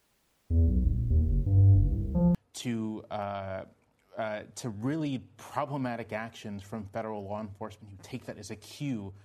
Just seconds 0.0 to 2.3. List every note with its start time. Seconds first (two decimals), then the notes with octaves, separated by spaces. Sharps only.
0.50 E2
0.67 B1
0.84 D#1
1.10 D#2
1.26 F#1
1.46 G2
1.75 F#1
1.91 C2
2.14 F3